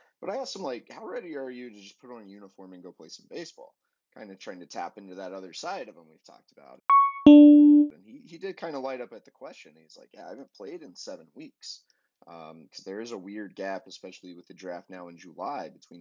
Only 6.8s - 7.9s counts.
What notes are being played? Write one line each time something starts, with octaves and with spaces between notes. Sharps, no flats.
C#6
D4